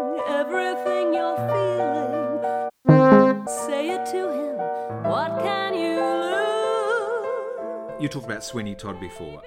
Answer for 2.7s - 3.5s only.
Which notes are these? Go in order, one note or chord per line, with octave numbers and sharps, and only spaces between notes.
D#3 C4
G#3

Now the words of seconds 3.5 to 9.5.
Say it to him. What can you you talked about Sweeney Todd before.